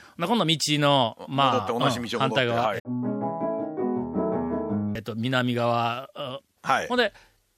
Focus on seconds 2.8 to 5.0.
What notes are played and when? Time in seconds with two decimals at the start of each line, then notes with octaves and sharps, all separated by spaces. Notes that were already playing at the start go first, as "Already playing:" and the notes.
2.85 B2
3.03 G#3 C#4
3.21 E3
3.40 A3 C#4 E4
3.58 D#3
3.77 G#3 B3 F#4
3.96 E2
4.13 D#3 F#3 A3 E4
4.32 E2
4.50 D#3 A3 E4
4.69 G#2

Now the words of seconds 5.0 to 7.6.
えっと、南側、あはい。ほん。で、